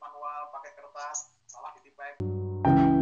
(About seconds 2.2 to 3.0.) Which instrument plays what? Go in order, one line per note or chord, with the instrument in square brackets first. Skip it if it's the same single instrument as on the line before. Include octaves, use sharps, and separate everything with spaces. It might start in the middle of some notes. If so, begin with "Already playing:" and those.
Already playing: [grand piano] G2 F#3
C#2 C#3 E3 G5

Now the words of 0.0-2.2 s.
manual pakai kertas salah ditipek